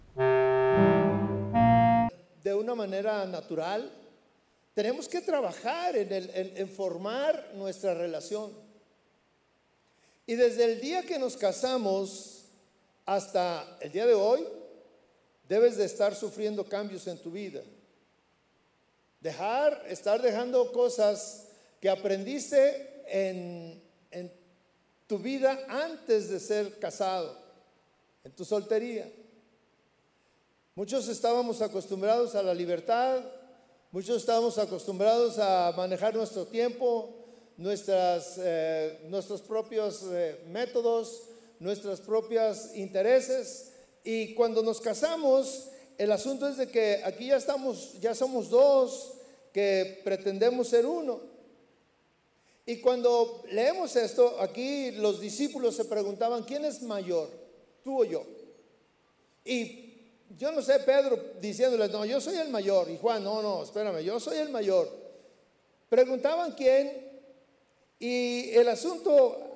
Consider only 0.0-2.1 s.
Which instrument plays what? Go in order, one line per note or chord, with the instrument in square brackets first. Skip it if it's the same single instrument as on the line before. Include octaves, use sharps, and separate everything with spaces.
[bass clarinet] C3
[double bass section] G#2 E3 G3
[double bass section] A#1 [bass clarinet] A#3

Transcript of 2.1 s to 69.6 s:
de una manera natural. Tenemos que trabajar en, formar nuestra relación. Y desde el día que nos casamos hasta el día de hoy, debes de estar sufriendo cambios en tu vida. Dejar, estar dejando cosas que aprendiste en, en tu vida antes de ser casado, en tu soltería. Muchos estábamos acostumbrados a la libertad, muchos estábamos acostumbrados a manejar nuestro tiempo, nuestras, eh, nuestros propios eh, métodos, nuestros propios intereses. Y cuando nos casamos, el asunto es de que aquí ya estamos, ya somos dos que pretendemos ser uno. Y cuando leemos esto, aquí los discípulos se preguntaban, ¿quién es mayor? ¿Tú o yo? Y yo no sé, Pedro diciéndoles, no, yo soy el mayor. Y Juan, no, no, espérame, yo soy el mayor. Preguntaban quién y el asunto,